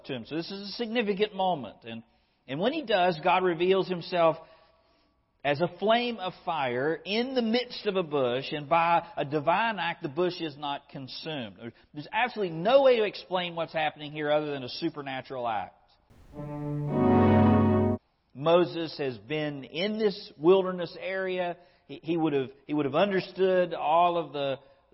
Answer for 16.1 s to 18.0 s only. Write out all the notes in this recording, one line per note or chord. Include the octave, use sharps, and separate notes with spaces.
D3
G2 C#3 A3 B3 D#4 F#4